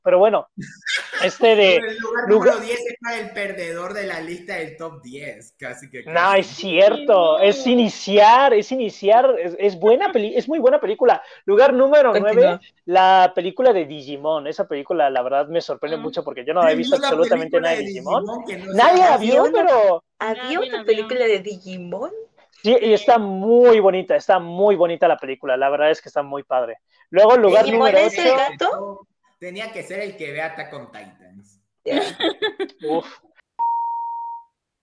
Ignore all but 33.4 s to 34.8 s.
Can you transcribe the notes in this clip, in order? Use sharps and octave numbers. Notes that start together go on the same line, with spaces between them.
A#5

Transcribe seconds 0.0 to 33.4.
pero bueno, este de... El lugar, número 10 es el perdedor de la lista del top 10, casi que... No, es cierto, es iniciar, es iniciar, es, buena peli es muy buena película. Lugar número 9, la película de Digimon, esa película la verdad me sorprende mucho porque yo no había visto absolutamente nada de Digimon. Nadie la vio, pero... ¿Había una película de Digimon? Sí, y está muy bonita, está muy bonita la película, la verdad es que está muy padre. Luego, el lugar número 8. Tenía que ser el que vea Attack on Titans. Uf.